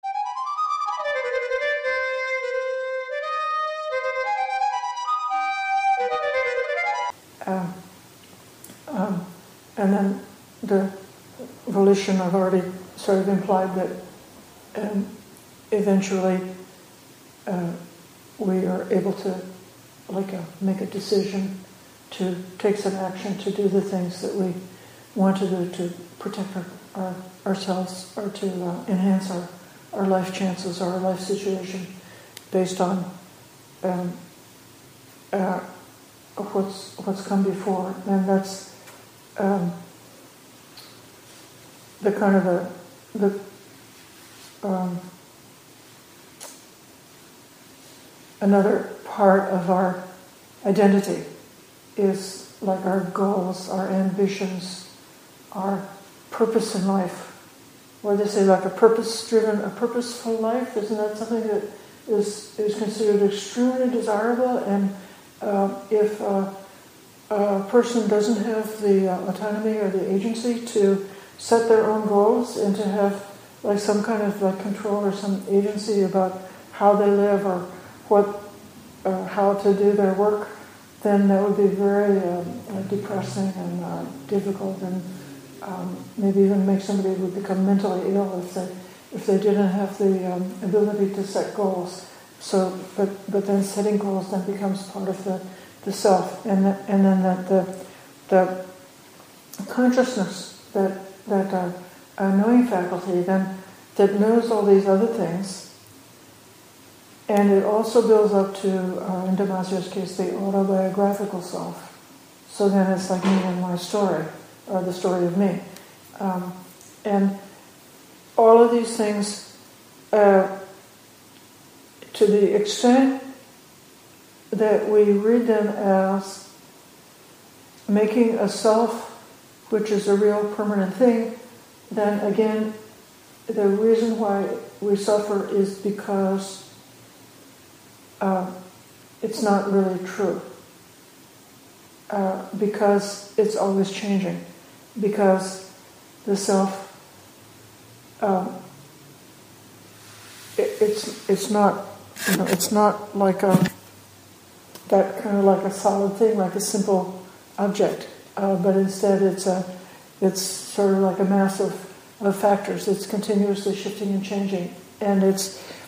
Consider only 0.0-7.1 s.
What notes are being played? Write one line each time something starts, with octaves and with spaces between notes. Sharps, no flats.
G5
G#5
B5
C6
D6
D#6
D6
D6
G#5
B5
D#5
D5
C5
B4
C5
B4
C5
D5
C5
B4
C5
D5
D#5
C5
C5
C5
G#5
G5
G5
G#5
B5
B5
B5
D#6
D#6
G5
B4
D#5
D5
C5
B4
C5
D#5
D5
F5
G#5
B5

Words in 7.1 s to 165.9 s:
Um, um, and then the volition, I've already sort of implied that um, eventually uh, we are able to like a, make a decision to take some action to do the things that we want to do to protect our, our ourselves or to uh, enhance our, our life chances or our life situation based on um, uh, what's what's come before, and that's um, the kind of a the um, another part of our identity is like our goals, our ambitions, our purpose in life. Or they say like a purpose-driven, a purposeful life. Isn't that something that is is considered extremely desirable? And uh, if uh, a person doesn't have the uh, autonomy or the agency to set their own goals and to have like some kind of like control or some agency about how they live or what uh, how to do their work, then that would be very um, depressing and uh, difficult, and um, maybe even make somebody would become mentally ill if they if they didn't have the um, ability to set goals. So, but but then setting goals then becomes part of the, the self, and the, and then that the the consciousness that that uh, a knowing faculty then that knows all these other things and it also builds up to, uh, in Damasio's case, the autobiographical self. So then it's like me and my story, or the story of me. Um, and all of these things, uh, to the extent that we read them as making a self which is a real permanent thing, then again, the reason why we suffer is because uh, it's not really true. Uh, because it's always changing. Because the self, um, it, it's it's not you know it's not like a that kind of like a solid thing, like a simple object, uh, but instead it's a it's sort of like a mass of, of factors. It's continuously shifting and changing, and it's